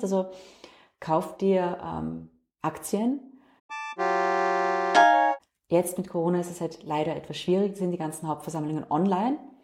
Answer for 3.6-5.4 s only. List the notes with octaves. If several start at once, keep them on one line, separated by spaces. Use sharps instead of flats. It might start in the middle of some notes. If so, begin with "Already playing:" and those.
A5 D6
F#3 F4 G4
D#4 F5 G#5
C#5